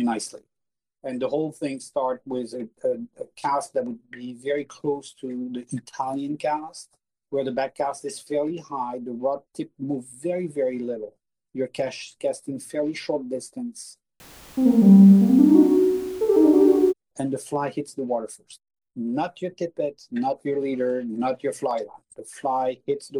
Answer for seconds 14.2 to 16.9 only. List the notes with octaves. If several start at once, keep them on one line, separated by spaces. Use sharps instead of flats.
C4
A#3
A3
G3
A#3
C4
D4
D#4
F#4
A4
G4
D#4
D4
F#4
G4
F#4